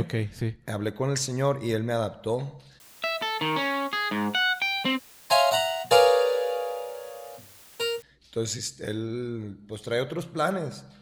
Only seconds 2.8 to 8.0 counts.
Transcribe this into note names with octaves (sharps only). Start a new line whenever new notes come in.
E5
A4
D#3
C#4
G#4
G#2
F#5
G5
C4
C#5 E5 F5 G#5 A#5 C6
E5 F#5 A#5 B5
G#4 A#4 B4 C#5 D5 F5
A#4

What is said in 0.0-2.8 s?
ok, ok, sí. Hablé con el señor y él me adaptó.